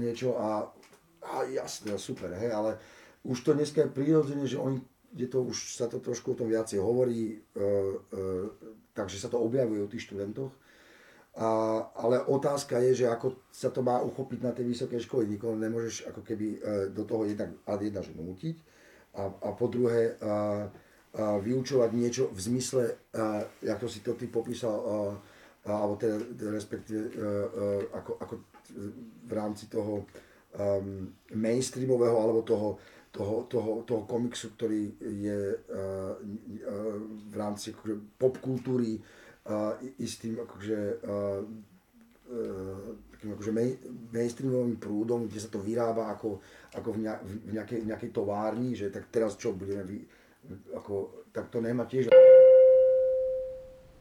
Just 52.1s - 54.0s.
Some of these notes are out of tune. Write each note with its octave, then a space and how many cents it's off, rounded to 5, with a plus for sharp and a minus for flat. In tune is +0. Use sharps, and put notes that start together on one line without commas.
C5 -10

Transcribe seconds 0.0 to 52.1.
niečo a, a jasne, super, hej, ale už to dneska je prirodzene, že oni, kde to už sa to trošku o tom viacej hovorí, uh, uh, takže sa to objavuje u tých študentoch. A, ale otázka je, že ako sa to má uchopiť na tej vysokej škole. Nikoho nemôžeš ako keby uh, do toho jednak ad jedna že nútiť. A, a po druhé, uh, uh, vyučovať niečo v zmysle, uh, ako si to ty popísal, uh, alebo teda respektíve ako, ako v rámci toho um, mainstreamového alebo toho, toho, toho, toho komiksu, ktorý je v rámci akože, popkultúry istým akože, uh, takým akože main, mainstreamovým prúdom, kde sa to vyrába ako, ako v, nejakej, v nejakej továrni, že tak teraz čo budeme vy, ako, tak to nemá tiež